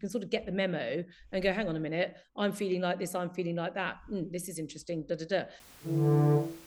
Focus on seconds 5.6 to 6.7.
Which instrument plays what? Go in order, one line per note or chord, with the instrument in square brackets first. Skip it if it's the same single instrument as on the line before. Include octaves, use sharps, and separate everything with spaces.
[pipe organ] D3 [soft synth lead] E3